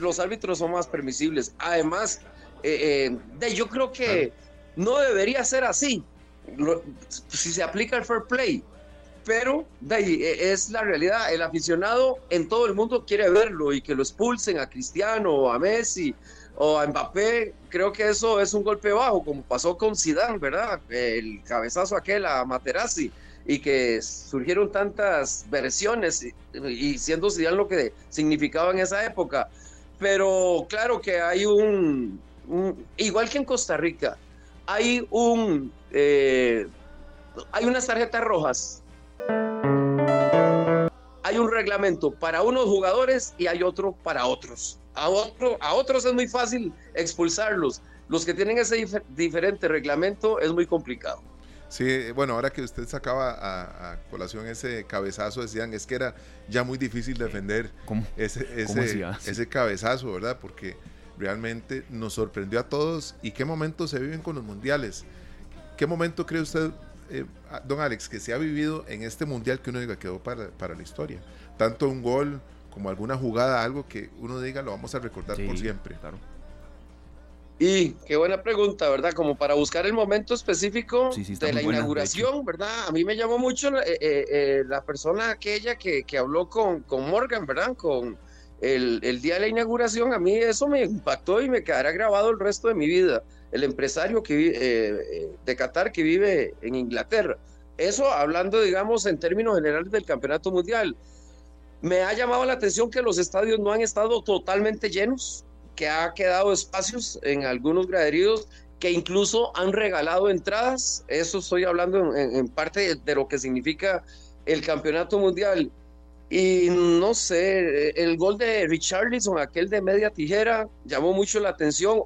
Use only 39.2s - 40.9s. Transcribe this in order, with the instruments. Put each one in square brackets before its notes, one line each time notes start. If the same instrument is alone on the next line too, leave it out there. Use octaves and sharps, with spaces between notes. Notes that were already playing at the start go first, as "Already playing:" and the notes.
Already playing: [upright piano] B4 D5
[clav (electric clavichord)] A3
C#3
D4
[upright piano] E5
D5
[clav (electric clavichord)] E3 [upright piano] A4 C#5
[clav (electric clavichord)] E3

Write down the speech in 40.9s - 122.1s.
hay un reglamento para unos jugadores y hay otro para otros. A, otro, a otros es muy fácil expulsarlos. Los que tienen ese dif- diferente reglamento es muy complicado. Sí, bueno, ahora que usted sacaba a, a colación ese cabezazo, decían, es que era ya muy difícil defender ¿Cómo? ese, ese cabezazo, ¿verdad? Porque realmente nos sorprendió a todos. ¿Y qué momentos se viven con los mundiales? ¿Qué momento cree usted, eh, don Alex, que se ha vivido en este mundial que uno diga quedó para, para la historia? Tanto un gol como alguna jugada, algo que uno diga lo vamos a recordar por siempre. Claro. Y qué buena pregunta, ¿verdad? Como para buscar el momento específico Sí, sí, está de la buena, de inauguración, ¿verdad? A mí me llamó mucho la, eh, eh, la persona aquella que, que habló con, con Morgan, ¿verdad? Con el, el día de la inauguración. A mí eso me impactó y me quedará grabado el resto de mi vida. El empresario que vi- eh, eh, de Qatar que vive en Inglaterra. Eso hablando, digamos, en términos generales del campeonato mundial. Me ha llamado la atención que los estadios no han estado totalmente llenos, que ha quedado espacios en algunos graderíos que incluso han regalado entradas. Eso estoy hablando en, en- parte de lo que significa el campeonato mundial. Y no sé, el gol de Richarlison, aquel de media tijera, llamó mucho la atención.